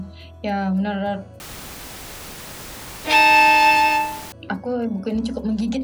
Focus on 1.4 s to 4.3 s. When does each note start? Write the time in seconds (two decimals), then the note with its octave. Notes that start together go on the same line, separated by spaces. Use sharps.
3.06 D#4 A5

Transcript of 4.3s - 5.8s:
aku buku ini cukup menggigit